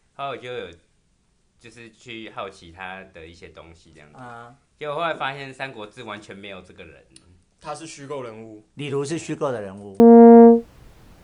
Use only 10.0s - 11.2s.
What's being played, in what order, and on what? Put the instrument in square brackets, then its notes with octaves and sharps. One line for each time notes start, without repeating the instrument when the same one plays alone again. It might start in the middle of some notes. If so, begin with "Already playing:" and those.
Already playing: [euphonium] A#3